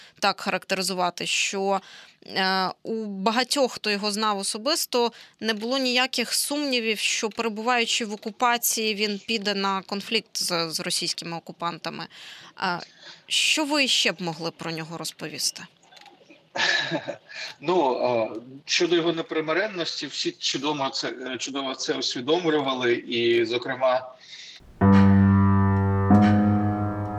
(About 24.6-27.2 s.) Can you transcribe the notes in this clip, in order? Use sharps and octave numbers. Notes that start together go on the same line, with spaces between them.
G2
G#2